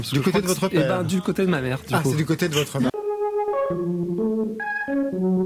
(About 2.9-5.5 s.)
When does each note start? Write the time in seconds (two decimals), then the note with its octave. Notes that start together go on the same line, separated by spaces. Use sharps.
2.94 G#4
3.53 C#5
3.70 F3
4.18 A3
4.60 G#5
4.88 C#4
5.12 F#3